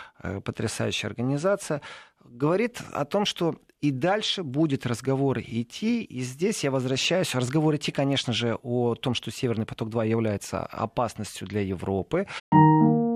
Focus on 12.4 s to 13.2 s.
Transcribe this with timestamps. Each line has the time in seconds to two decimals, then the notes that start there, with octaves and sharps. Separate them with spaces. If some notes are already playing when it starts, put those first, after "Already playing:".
12.52 D#3 A#5
12.81 A#3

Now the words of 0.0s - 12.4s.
э, потрясающая организация, говорит о том, что и дальше будет разговор идти. И здесь я возвращаюсь. Разговор идти, конечно же, о том, что Северный поток-2 является опасностью для Европы.